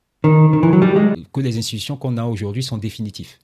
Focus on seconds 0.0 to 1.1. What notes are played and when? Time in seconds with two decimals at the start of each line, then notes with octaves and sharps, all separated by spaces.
0.24 D#3
0.53 D#3
0.63 E3
0.73 F#3
0.82 G3
0.96 G#3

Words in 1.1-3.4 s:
que les institutions qu'on a aujourd'hui sont définitives.